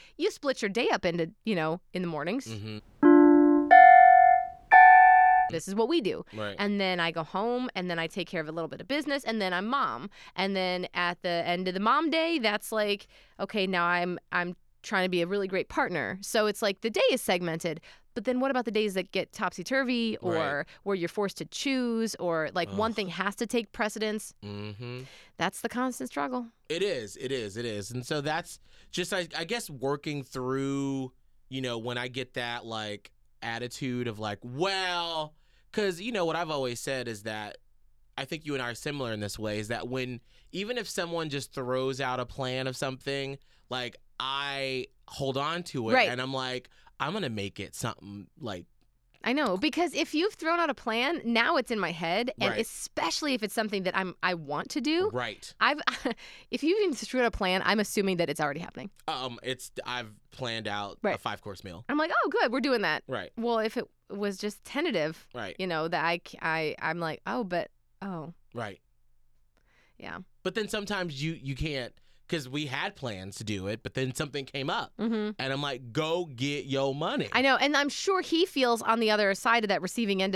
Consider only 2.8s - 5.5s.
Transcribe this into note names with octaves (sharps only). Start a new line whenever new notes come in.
D4 F4
F5 F#5 A6
F#5 G5 A5 A6 D7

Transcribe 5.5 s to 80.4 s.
This is what we do. right And then I go home and then I take care of a little bit of business and then I'm mom. And then at the end of the mom day, that's like, okay, now I'm I'm trying to be a really great partner. So it's like the day is segmented. But then what about the days that get topsy turvy or Right. where you're forced to choose or like one thing has to take precedence? mm-hmm That's the constant struggle. It is, it is, it is. And so that's just I, I guess working through, you know, when I get that like attitude of like, well, cuz you know what I've always said is that I think you and I are similar in this way is that when even if someone just throws out a plan of something, like I hold on to it Right. and I'm like I'm going to make it something like I know because if you've thrown out a plan, now it's in my head, and Right. especially if it's something that I'm I want to do. right. I've if you've even threw out a plan, I'm assuming that it's already happening. Um it's I've planned out a five course meal. I'm like, oh, good, we're doing that. Right. Well, if it was just tentative, Right. you know, that I I I'm like, oh, but oh, Right. yeah, But then sometimes you you can't because we had plans to do it, but then something came up, hmm and I'm like, go get your money. I know, and I'm sure he feels on the other side of that receiving end